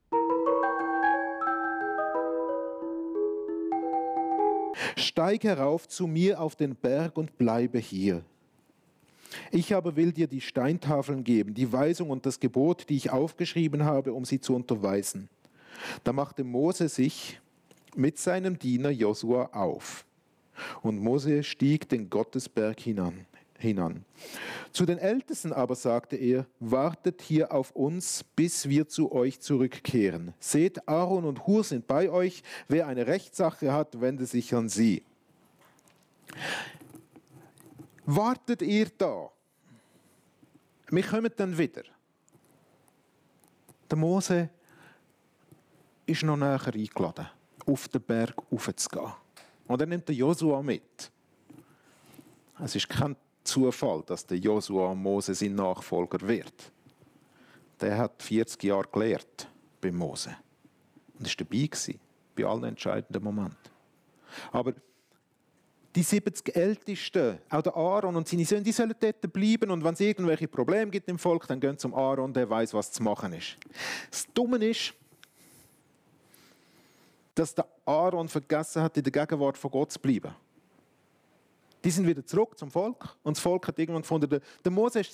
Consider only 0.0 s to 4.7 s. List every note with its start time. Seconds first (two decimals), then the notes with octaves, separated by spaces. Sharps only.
0.12 E4 A#4 A#5
0.30 B4 B5
0.46 A#4 C#5 C#6
0.63 G5 G6
0.79 E4 G5 G6
1.03 G#5 G#6
1.14 C#5
1.41 E6
1.47 E4 G5 G6
1.64 G5 G6
1.81 G#4 G5 G6
1.98 D#5 D#6
2.15 E4 B4 B5
2.49 C#5
2.82 E4
3.15 G#4
3.48 E4
3.72 G5
3.82 B4
3.93 G5
4.16 E4 G5
4.32 G5
4.38 G#4 G#5
4.50 G4